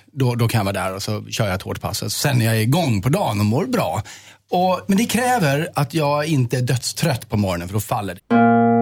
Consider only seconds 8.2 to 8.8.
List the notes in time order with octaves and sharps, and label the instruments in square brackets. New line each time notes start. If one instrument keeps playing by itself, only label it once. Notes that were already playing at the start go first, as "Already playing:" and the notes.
[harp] A#2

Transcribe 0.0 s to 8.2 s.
Då, då kan jag vara där och så kör jag ett hårt pass. Sen är jag igång på dagen och mår bra. Och, men det kräver att jag inte är dödstrött på morgonen för då faller det.